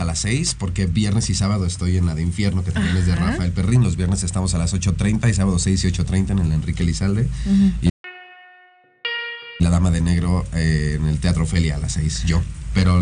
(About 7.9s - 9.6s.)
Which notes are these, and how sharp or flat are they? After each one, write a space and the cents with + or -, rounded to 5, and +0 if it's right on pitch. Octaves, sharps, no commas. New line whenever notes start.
F#4 -35
A#4 +15